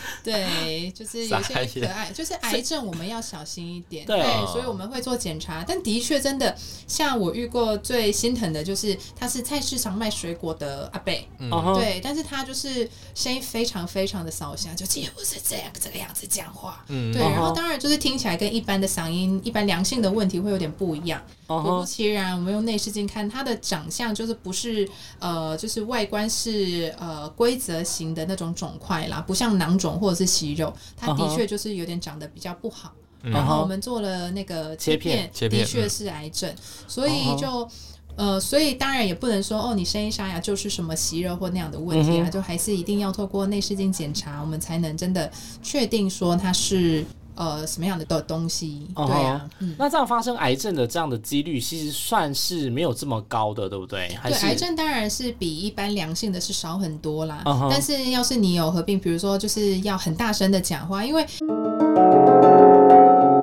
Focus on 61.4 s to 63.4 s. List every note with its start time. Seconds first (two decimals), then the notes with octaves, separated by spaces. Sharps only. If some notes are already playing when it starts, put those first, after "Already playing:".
Already playing: D#4
61.49 A3
61.64 A3
61.80 D#4
61.96 F#3
62.12 C#3
62.27 C4
62.42 F#3 A5
62.58 C#3
62.74 F#3
62.90 C4 F#5
63.05 C4
63.21 C#3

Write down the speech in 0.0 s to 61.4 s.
对，就是有些可爱，就是癌症我们要小心一点，对，所以我们会做检查。但的确，真的像我遇过最心疼的就是他是菜市场卖水果的阿贝，嗯。对，但是他就是声音非常非常的骚响，就几乎是这样这个样子讲话，嗯，对，然后当然就是听起来跟一般的嗓音、一般良性的问题会有点不一样。果不其然，我们用内视镜看他的长相，就是不是呃，就是外观是呃规则型的那种肿块啦，不像囊肿或者是息肉，它的确就是有点长得比较不好。然后我们做了那个切片，的确是癌症，所以就呃，所以当然也不能说哦，你声音沙哑就是什么息肉或那样的问题啊，就还是一定要透过内视镜检查，我们才能真的确定说它是。呃什么样的的东西。对啊，那这样发生癌症的这样的几率，其实算是没有这么高的，对不对？对，癌症当然是比一般良性的是少很多啦。但是要是你有合并，比如说就是要很大声的讲话，因为